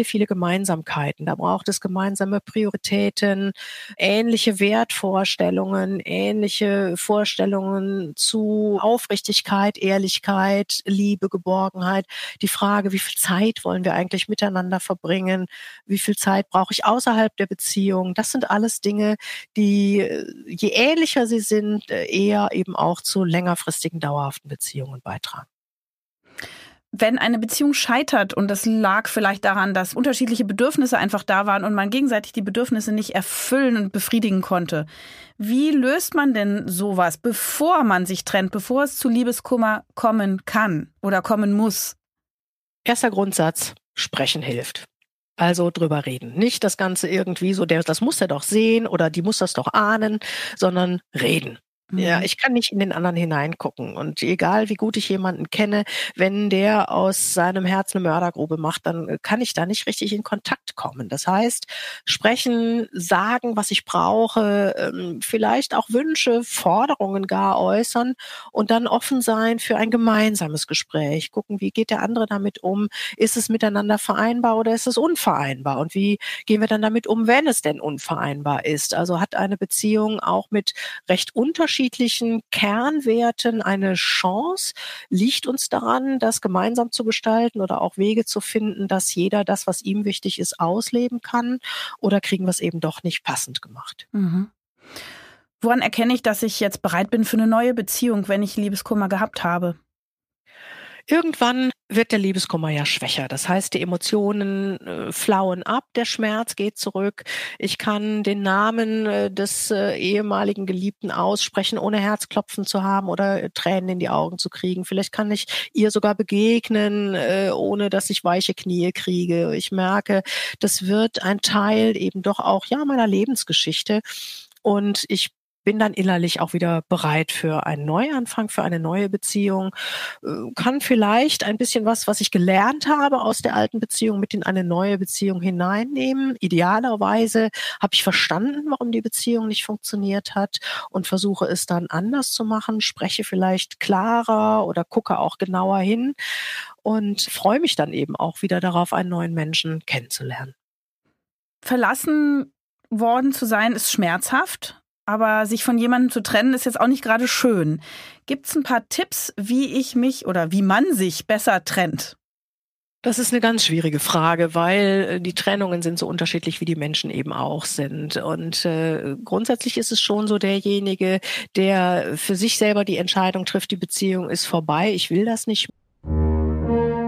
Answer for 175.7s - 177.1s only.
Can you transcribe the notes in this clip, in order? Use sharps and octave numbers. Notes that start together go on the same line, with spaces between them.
D#2
A#3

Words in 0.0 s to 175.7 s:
viele Gemeinsamkeiten. Da braucht es gemeinsame Prioritäten, ähnliche Wertvorstellungen, ähnliche Vorstellungen Vorstellungen zu Aufrichtigkeit, Ehrlichkeit, Liebe, Geborgenheit. Die Frage, wie viel Zeit wollen wir eigentlich miteinander verbringen? Wie viel Zeit brauche ich außerhalb der Beziehung? Das sind alles Dinge, die, je ähnlicher sie sind, eher eben auch zu längerfristigen, dauerhaften Beziehungen beitragen wenn eine Beziehung scheitert und das lag vielleicht daran, dass unterschiedliche Bedürfnisse einfach da waren und man gegenseitig die Bedürfnisse nicht erfüllen und befriedigen konnte, wie löst man denn sowas, bevor man sich trennt, bevor es zu Liebeskummer kommen kann oder kommen muss? Erster Grundsatz, sprechen hilft. Also drüber reden. Nicht das Ganze irgendwie so, der, das muss er doch sehen oder die muss das doch ahnen, sondern reden. Ja, mhm. ich kann nicht in den anderen hineingucken. Und egal, wie gut ich jemanden kenne, wenn der aus seinem Herz eine Mördergrube macht, dann äh, kann ich da nicht richtig in Kontakt kommen. Das heißt, sprechen, sagen, was ich brauche, ähm, vielleicht auch Wünsche, Forderungen gar äußern und dann offen sein für ein gemeinsames Gespräch. Gucken, wie geht der andere damit um? Ist es miteinander vereinbar oder ist es unvereinbar? Und wie gehen wir dann damit um, wenn es denn unvereinbar ist? Also hat eine Beziehung auch mit recht unterschiedlichen unterschiedlichen Kernwerten eine Chance? Liegt uns daran, das gemeinsam zu gestalten oder auch Wege zu finden, dass jeder das, was ihm wichtig ist, ausleben kann? Oder kriegen wir es eben doch nicht passend gemacht? Mhm. Woran erkenne ich, dass ich jetzt bereit bin für eine neue Beziehung, wenn ich Liebeskummer gehabt habe? Irgendwann wird der Liebeskummer ja schwächer. Das heißt, die Emotionen äh, flauen ab, der Schmerz geht zurück. Ich kann den Namen äh, des äh, ehemaligen Geliebten aussprechen, ohne Herzklopfen zu haben oder äh, Tränen in die Augen zu kriegen. Vielleicht kann ich ihr sogar begegnen, äh, ohne dass ich weiche Knie kriege. Ich merke, das wird ein Teil eben doch auch ja meiner Lebensgeschichte. Und ich bin dann innerlich auch wieder bereit für einen Neuanfang, für eine neue Beziehung, äh, kann vielleicht ein bisschen was, was ich gelernt habe aus der alten Beziehung mit in eine neue Beziehung hineinnehmen. Idealerweise habe ich verstanden, warum die Beziehung nicht funktioniert hat und versuche es dann anders zu machen, spreche vielleicht klarer oder gucke auch genauer hin und freue mich dann eben auch wieder darauf, einen neuen Menschen kennenzulernen. Verlassen worden zu sein ist schmerzhaft aber sich von jemandem zu trennen ist jetzt auch nicht gerade schön. Gibt es ein paar Tipps, wie ich mich oder wie man sich besser trennt? Das ist eine ganz schwierige Frage, weil äh, die Trennungen sind so unterschiedlich, wie die Menschen eben auch sind. Und äh, grundsätzlich ist es schon so derjenige, der für sich selber die Entscheidung trifft, die Beziehung ist vorbei, ich will das nicht